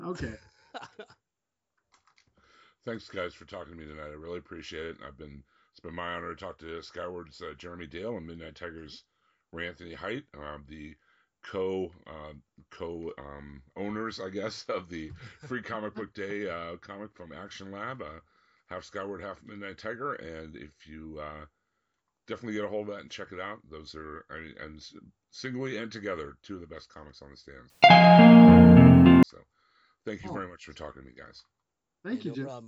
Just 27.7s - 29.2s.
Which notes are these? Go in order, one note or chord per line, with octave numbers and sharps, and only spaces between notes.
F5
F3 D#5 G#5
A#3
F2
C3
F3